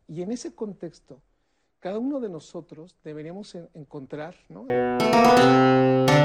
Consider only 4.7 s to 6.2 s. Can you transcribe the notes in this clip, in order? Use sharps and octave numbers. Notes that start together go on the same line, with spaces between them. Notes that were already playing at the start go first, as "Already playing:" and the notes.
Already playing: B2 B3
A3
A#3
B3
C3 C4
D3 D4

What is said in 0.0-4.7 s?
Y en ese contexto, cada uno de nosotros deberíamos en- encontrar, ¿no?